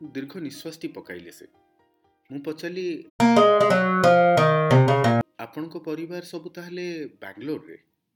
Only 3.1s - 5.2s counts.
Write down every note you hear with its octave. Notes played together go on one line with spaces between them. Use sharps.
A#3
G#3
G#3
F#3
F3
D#3
C3
C#3
A#2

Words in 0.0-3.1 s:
ଦୀର୍ଘ ନିଶ୍ୱାସଟି ପକାଇଲେ ସେ ମୁଁ ପଚାରିଲି